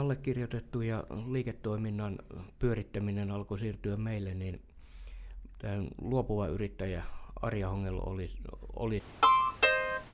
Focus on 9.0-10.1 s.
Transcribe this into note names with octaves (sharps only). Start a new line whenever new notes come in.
C6 D6 E6
C5 D#5